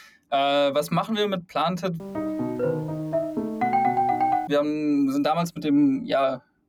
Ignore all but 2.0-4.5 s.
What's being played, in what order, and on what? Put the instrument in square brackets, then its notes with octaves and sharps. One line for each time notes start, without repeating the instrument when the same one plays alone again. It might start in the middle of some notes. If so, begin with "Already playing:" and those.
Already playing: [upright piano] G3
D#4
B2
[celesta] B4
[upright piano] D#3 [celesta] C5
[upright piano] D#4
[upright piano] D#4 [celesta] E5
[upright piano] A3
[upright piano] B2 [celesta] F#5
[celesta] G5
[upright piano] B2 [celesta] F#5
[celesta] G5
[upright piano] D#4 [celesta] F#5
[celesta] G5
F#5